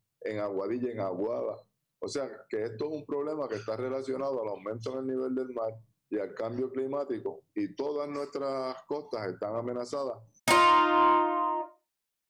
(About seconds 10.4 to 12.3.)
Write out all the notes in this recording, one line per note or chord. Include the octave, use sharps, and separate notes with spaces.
D#4 F4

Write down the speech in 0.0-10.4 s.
en Aguadilla, en Aguada. O sea, que esto es un problema que está relacionado al aumento en el nivel del mar y al cambio climático y todas nuestras costas están amenazadas